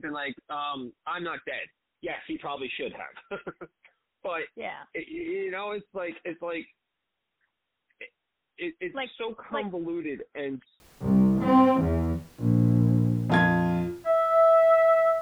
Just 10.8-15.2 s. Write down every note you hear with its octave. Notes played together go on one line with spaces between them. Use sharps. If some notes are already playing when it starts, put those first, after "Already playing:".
C2
C4
E2
A#1
F2 F4 G#6
E5